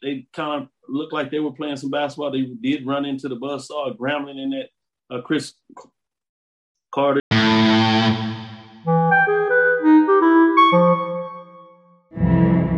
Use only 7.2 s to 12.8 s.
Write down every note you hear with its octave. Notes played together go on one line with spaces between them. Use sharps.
A2
E3
G5
G#4
B4
D#4
G4
E4
C#6
F3
C2 F2 E3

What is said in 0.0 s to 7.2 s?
they kind of looked like they were playing some basketball. They did run into the buzzsaw, Grambling in that uh, Chris Carter